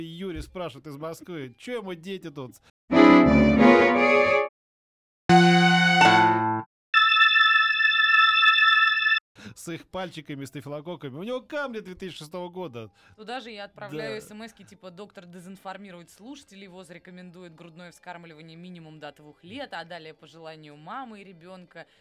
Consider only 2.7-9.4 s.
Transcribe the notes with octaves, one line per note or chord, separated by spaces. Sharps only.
F#3 C4 D4 E4 G#4
D2 C#3 D5
B3 F4 G#4 A#4 B4 C#5
G#4 C#5 D5
F3 F#5
A2 A5
E6 A6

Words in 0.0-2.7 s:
Юрий спрашивает из Москвы. Че ему дети тут